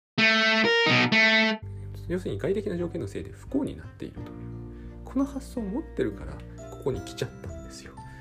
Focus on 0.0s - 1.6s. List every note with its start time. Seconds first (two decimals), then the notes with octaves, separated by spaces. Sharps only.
0.18 A3
0.65 A#4
0.86 B2 D#4
1.12 A3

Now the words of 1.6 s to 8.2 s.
要するに外的な条件のせいで不幸になっているというこの発想を持ってるからここに来ちゃったんですよ。